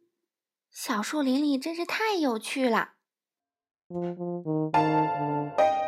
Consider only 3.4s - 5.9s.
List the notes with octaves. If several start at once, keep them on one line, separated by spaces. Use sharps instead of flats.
F3
F3
D#3
D#3 F5 A5
D3
D#5 G5